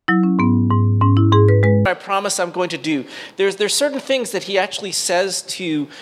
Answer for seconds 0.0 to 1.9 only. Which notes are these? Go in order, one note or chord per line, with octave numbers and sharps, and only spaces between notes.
F#3 E4
C#4
G#2 B3
G#2
G#2 C#4
E4
G#2 G#4
B4
G#3 B4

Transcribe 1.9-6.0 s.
I promise I'm going to do, there's, there's certain things that He actually says to